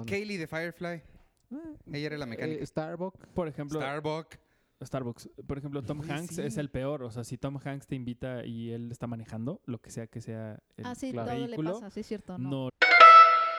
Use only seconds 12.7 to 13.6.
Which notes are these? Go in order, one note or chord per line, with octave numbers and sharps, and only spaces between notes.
F#5
F5
E5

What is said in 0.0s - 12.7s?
Kaylee de Firefly. Ella era la mecánica. Eh, Starbuck. Por ejemplo, Starbuck. Starbucks. Por ejemplo, Tom Hanks sí. es el peor. O sea, si Tom Hanks te invita y él está manejando, lo que sea que sea el Ah, sí, Claro. todo le pasa, sí cierto, no. ¿no?